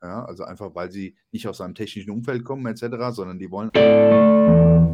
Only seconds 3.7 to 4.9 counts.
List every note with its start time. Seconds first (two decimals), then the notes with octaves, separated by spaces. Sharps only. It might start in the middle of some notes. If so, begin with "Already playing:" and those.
3.75 A2 A4 D5
4.12 A3
4.47 E2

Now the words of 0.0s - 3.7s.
Ja, also einfach, weil sie nicht aus einem technischen Umfeld kommen etc., sondern die wollen